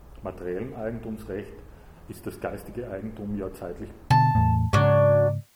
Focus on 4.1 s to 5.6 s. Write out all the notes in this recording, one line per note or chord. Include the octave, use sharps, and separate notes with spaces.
B2 D3 A5
E2 A2
G#2 C#3 F#3 D4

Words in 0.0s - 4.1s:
materiellen Eigentumsrecht ist das geistige Eigentum ja zeitlich